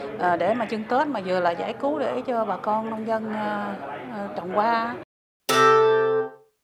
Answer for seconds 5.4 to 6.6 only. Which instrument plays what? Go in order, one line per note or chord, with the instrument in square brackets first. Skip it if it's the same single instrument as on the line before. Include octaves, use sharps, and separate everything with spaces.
[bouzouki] C3 G4 A4